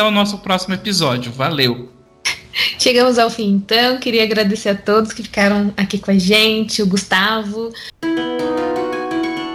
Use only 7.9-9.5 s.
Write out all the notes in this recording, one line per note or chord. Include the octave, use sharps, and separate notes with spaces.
E4
B3
D#4
F4
F#4
G#5
E4
C#6
D4